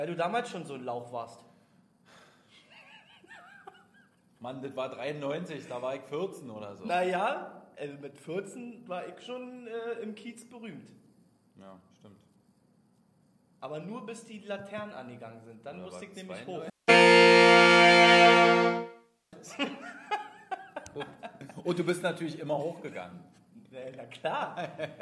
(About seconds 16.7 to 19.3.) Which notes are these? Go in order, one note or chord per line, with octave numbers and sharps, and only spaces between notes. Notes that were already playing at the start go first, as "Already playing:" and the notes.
F3 A#3